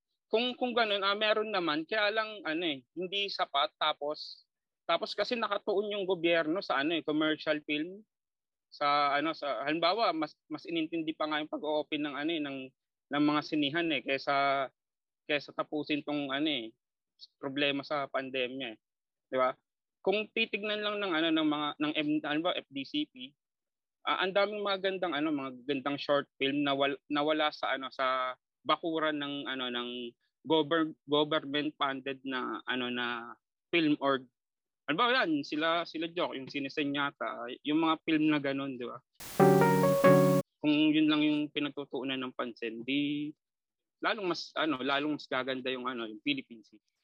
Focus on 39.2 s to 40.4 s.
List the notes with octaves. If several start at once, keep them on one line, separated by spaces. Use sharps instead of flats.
D3 F#3 C#4 G4
A#4
C#5
D3 F#3 C#4 C#5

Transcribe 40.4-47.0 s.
Kung yun lang yung pinagtutuunan ng pansin, di lalong mas ano, lalong mas gaganda yung ano, yung Philippine Sea.